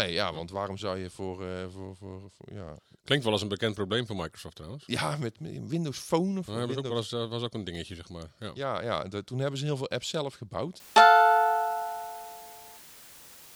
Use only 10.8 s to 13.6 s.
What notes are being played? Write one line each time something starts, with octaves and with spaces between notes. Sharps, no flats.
A4 F5 F#5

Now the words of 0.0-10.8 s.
Nee, ja, want waarom zou je voor... eh, voor, voor, voor- ja. Klinkt wel als een bekend probleem voor Microsoft trouwens. ja, met, met Windows Phone of dat was ook, Windows... wel eens, eh, was ook een dingetje, zeg maar. Ja. Ja, ja de- toen hebben ze heel veel apps zelf gebouwd.